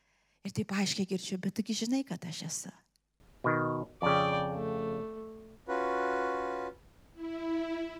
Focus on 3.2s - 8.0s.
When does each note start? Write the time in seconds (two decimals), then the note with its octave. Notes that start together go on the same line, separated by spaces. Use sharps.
3.44 B2 D#3
4.02 F2 C#3 D5 G5
4.54 A3
5.68 C#4 F4 F#4 B4
7.14 E4